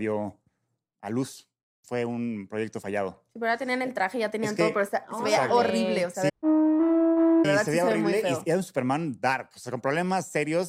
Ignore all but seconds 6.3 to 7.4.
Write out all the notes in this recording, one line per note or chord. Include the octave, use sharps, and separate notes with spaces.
D#4
E4
E4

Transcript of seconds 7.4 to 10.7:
verdad se sí veía se ve horrible y era un Superman dark, o sea, con problemas serios.